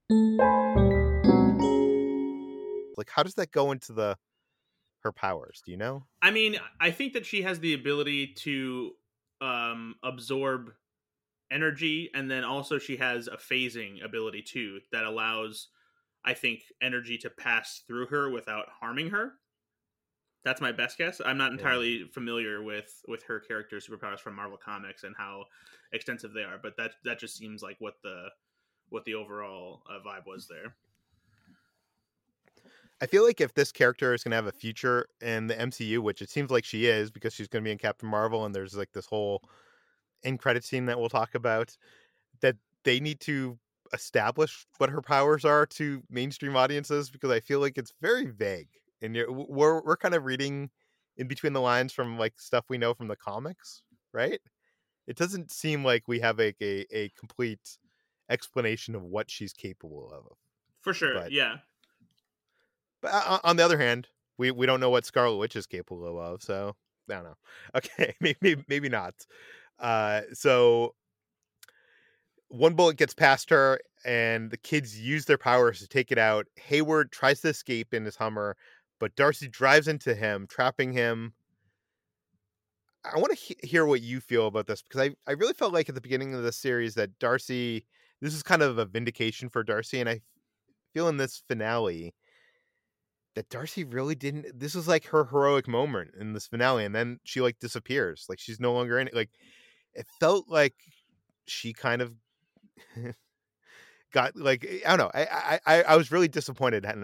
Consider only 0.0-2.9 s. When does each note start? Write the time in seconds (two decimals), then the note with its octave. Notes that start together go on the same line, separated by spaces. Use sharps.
0.10 A3 A4
0.39 C5 G#5 B5
0.75 C#2 A#2 G3 G4 D5
0.91 D2 B6
1.24 B2 F#3 G#3 C4
1.59 C#4 F#4 G#4 A#5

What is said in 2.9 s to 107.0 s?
Like, how does that go into the her powers? Do you know? I mean, I think that she has the ability to um, absorb energy, and then also she has a phasing ability too that allows, I think, energy to pass through her without harming her. That's my best guess. I'm not entirely yeah. familiar with with her character superpowers from Marvel Comics and how extensive they are, but that that just seems like what the what the overall uh, vibe was there. I feel like if this character is going to have a future in the MCU, which it seems like she is because she's going to be in Captain Marvel and there's like this whole end credit scene that we'll talk about, that they need to establish what her powers are to mainstream audiences because I feel like it's very vague and you're, we're we're kind of reading in between the lines from like stuff we know from the comics, right? It doesn't seem like we have a a, a complete explanation of what she's capable of. For sure, but, yeah. But uh, on the other hand, we we don't know what Scarlet Witch is capable of, so I don't know. Okay, maybe maybe not. Uh, so one bullet gets past her, and the kids use their powers to take it out. Hayward tries to escape in his Hummer, but Darcy drives into him, trapping him. I want to he- hear what you feel about this because I, I really felt like at the beginning of the series that Darcy, this is kind of a vindication for Darcy, and I feel in this finale that Darcy really didn't. This was like her heroic moment in this finale, and then she like disappears, like she's no longer in it. Like it felt like she kind of got like I don't know. I I I was really disappointed in